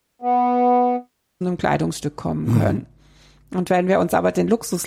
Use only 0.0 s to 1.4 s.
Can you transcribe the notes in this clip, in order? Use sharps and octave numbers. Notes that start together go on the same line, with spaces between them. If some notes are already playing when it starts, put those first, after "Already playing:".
B3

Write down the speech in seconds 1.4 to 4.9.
einem Kleidungsstück kommen mhm. können. Mhm. Und wenn wir uns aber den Luxus